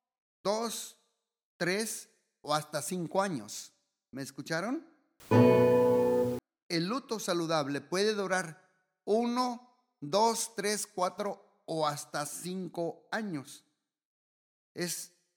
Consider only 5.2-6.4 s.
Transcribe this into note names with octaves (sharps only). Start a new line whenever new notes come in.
F#2 B2 D#3 B3 A4 B4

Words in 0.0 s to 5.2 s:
dos, tres o hasta cinco años. ¿Me escucharon?